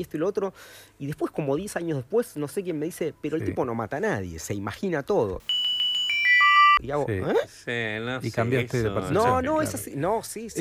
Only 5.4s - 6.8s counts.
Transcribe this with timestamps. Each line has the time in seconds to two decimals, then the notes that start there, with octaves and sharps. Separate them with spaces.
5.49 F#7
5.65 F#7
5.80 F#7
5.95 F#7
6.10 D7
6.25 B6
6.41 D6
6.56 D6